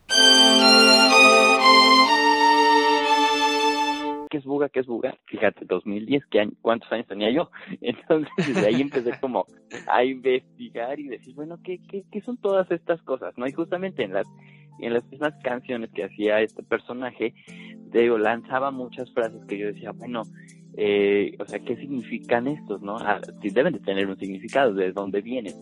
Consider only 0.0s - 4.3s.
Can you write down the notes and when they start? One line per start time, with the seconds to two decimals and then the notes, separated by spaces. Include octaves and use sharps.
0.13 A3 C4 G4 G6
0.62 F6
1.10 D#6
1.60 C6
2.09 D4 A4 A#5
3.07 A5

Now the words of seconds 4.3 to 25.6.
¿Qué es Buga? ¿Qué es Buga? Fíjate, 2010, ¿qué ¿cuántos años tenía yo? Entonces desde ahí empecé como a investigar y decir, bueno, ¿qué, qué, qué son todas estas cosas? ¿No? Y justamente en las, en las mismas canciones que hacía este personaje, digo, lanzaba muchas frases que yo decía, bueno, eh, o sea, ¿qué significan estos, no? Ah, deben de tener un significado, de dónde vienen.